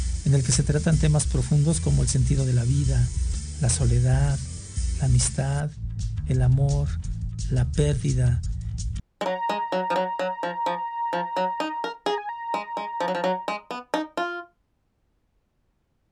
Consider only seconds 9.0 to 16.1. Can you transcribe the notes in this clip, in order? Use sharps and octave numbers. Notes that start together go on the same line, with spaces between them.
G#3
F#3 A#5
G#3
F#3
F3
F#3
F#3
F3
F3
F3
F#3
D#4
A#4
G#4 A#5
G#5
A#5
G#3
G#3
F3
F#3
F3
F#3
G#3
B3
D#4
F4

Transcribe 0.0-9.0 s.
en el que se tratan temas profundos como el sentido de la vida, la soledad, la amistad, el amor, la pérdida,